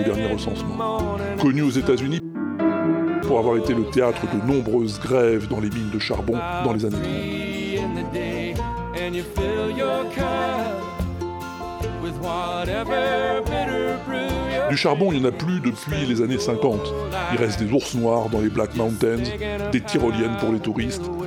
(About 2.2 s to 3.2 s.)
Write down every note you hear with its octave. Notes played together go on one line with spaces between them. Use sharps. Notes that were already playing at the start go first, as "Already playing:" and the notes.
Already playing: E3
G2
G3 E4
E3
F4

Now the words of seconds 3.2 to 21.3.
pour avoir été le théâtre de nombreuses grèves dans les mines de charbon dans les années 30. Du charbon, il n'y en a plus depuis les années 50. Il reste des ours noirs dans les Black Mountains, des tyroliennes pour les touristes